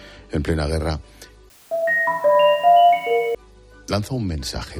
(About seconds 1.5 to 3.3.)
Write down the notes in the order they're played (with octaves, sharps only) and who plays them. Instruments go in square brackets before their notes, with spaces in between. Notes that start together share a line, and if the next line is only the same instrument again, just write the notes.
[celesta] E5
A#6
B5
D5
F7
F5
F#7
C#7
A#4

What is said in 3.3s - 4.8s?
Lanza un mensaje.